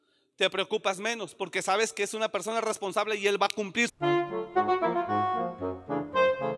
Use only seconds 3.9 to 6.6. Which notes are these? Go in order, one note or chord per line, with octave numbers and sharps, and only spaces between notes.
D3 F4
F#3 A3
G#2 F#4
F#4
F3 A#3 E4
F4
G#2 F#4
F3 A#3
F#2
C#3 E3 A3 D4
F#2 C5
C#3 E3 A3